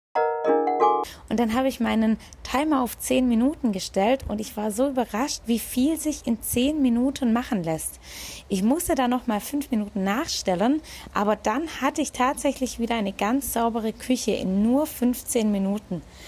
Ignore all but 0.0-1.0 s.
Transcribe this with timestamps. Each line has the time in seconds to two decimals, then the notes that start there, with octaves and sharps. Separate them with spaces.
0.15 A#4 B4 D#5 F#5 A#5
0.45 D4 E4 G#4 A#4 D#5
0.67 F#5
0.80 F#4 A4 G#5 D6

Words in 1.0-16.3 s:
Und dann habe ich meinen Timer auf 10 Minuten gestellt und ich war so überrascht, wie viel sich in 10 Minuten machen lässt. Ich musste da noch mal 5 Minuten nachstellen, aber dann hatte ich tatsächlich wieder eine ganz saubere Küche in nur 15 Minuten.